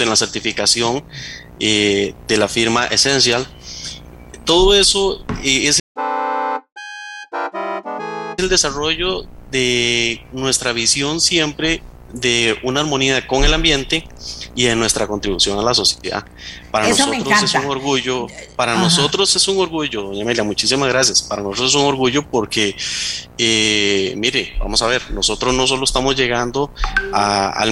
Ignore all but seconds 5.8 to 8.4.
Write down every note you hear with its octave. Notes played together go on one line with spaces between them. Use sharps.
C4 D4 A4 B4 C5
G#5 G6
D4 F4 A#4 B4 E5 G5
G3 E4 F4 D#5
G#3 B3 D4
E3 A3 G#4 G#5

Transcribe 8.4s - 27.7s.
el desarrollo de nuestra visión siempre de una armonía con el ambiente y de nuestra contribución a la sociedad. Para nosotros es un orgullo, para nosotros es un orgullo, doña Amelia, muchísimas gracias. Para nosotros es un orgullo porque, eh, mire, vamos a ver, nosotros no solo estamos llegando al